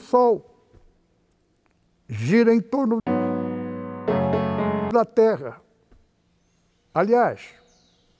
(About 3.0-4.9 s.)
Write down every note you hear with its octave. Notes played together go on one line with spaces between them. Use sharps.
G#2 F#3 B3
F#2 C#3 F#3 A3
A3
G#3